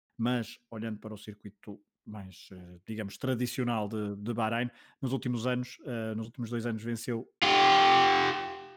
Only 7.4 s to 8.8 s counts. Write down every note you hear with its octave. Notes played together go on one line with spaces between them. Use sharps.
F4 G4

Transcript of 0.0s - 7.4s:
mas olhando para o circuito mais, uh, digamos, tradicional de, de Bahrein, nos últimos anos, uh, nos últimos dois anos venceu